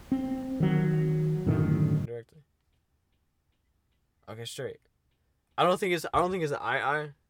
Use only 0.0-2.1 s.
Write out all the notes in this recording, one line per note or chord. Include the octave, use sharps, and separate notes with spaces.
C4
D#3 F#3
F#2 A2 D3 D#3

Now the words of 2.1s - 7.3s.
directly. Okay, straight. I don't think it's. I don't think it's the eye eye.